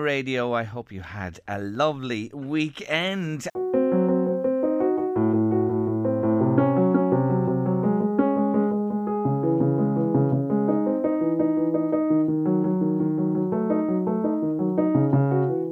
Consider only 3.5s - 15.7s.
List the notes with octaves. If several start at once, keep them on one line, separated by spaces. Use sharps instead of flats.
F#4
C4
F#3
C4
C4
C4
D#4
F#4
F#4
A2
A2
F#4
A2
A2
C4
A2
C3
C#4
F#3
C#4
C3
F#3
C3
F#3
G#3
G#3
C#4
G#3
G#3
G#3
G#3
G#4
C#3
E3
C#3
G#3
E3
C#3
C#3
G#3
D#4
C4
D#4
E3
D#4
E3
D#4
D#4
D#3
D#3
F#3
F#3
D#3
D#3
F#3
F#3
A3
D#4
F#3
A3
D#4
D#3
F#3
D#4
C#3
C#3
F#4
E3